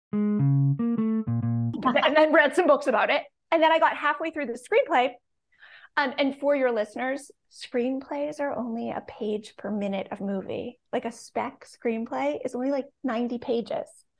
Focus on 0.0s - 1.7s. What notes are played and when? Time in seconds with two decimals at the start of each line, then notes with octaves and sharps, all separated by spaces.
0.13 G#3
0.39 C#3
0.79 A#3
0.98 A3
1.27 A#2
1.43 A#2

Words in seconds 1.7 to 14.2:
and then read some books about it. And then I got halfway through the screenplay. Um, and for your listeners, screenplays are only a page per minute of movie. Like a spec screenplay is only like 90 pages.